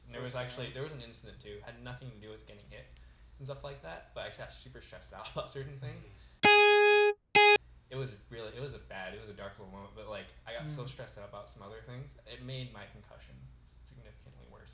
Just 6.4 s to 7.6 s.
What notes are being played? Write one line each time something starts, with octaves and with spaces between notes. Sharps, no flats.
G#4
G#4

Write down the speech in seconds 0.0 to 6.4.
And there was actually there was an incident too, had nothing to do with getting hit and stuff like that, but I got super stressed out about certain things.